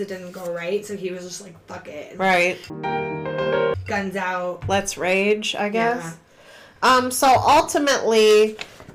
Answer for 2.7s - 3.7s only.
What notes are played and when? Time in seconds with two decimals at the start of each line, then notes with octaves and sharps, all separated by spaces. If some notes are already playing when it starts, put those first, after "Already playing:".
Already playing: D#3 G3 A#3
2.83 G3 A#3 G5 A#5
3.11 D#3
3.25 C5
3.38 G3 A#3 C5
3.52 A#4 C#5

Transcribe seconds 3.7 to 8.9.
guns out. Let's rage, I guess. Um, so ultimately,